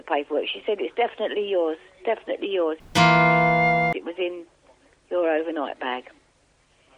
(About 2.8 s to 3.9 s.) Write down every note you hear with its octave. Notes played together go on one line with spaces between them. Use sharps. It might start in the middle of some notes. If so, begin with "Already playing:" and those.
E3 A#3 F4 F5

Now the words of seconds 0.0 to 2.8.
paperwork. She said, it's definitely yours, definitely yours.